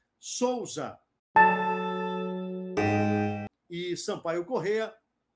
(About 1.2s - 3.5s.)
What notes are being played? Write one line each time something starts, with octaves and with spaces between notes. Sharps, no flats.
F#3 A4 A5
G#2 G#4 G5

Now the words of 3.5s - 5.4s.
e Sampaio Correia,